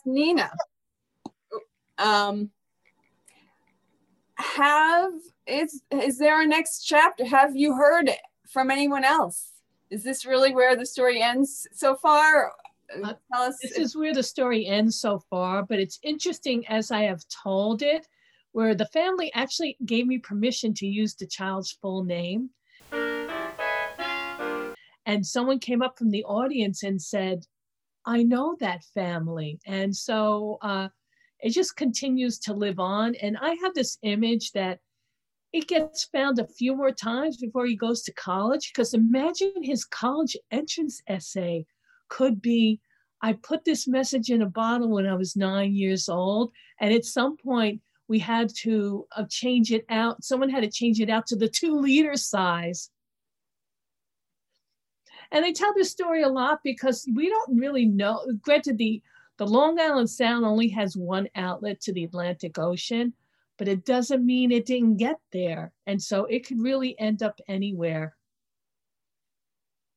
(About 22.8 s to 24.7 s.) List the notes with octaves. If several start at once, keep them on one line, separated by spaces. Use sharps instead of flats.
A#3 D4 A#4
C#3 F3 G3 E4 G#4 D5
A4 B4 C#5 D#5 E5 G#5
C#4 F4 F5
F3 G3 A#3 D4 F4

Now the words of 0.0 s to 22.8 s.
Nina. Um, have is is there a next chapter? Have you heard from anyone else? Is this really where the story ends so far? Uh, Tell us. This if- is where the story ends so far, but it's interesting as I have told it, where the family actually gave me permission to use the child's full name,